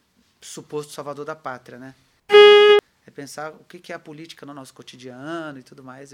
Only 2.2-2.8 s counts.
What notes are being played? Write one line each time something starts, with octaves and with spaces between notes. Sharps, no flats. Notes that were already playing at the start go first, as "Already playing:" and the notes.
G#4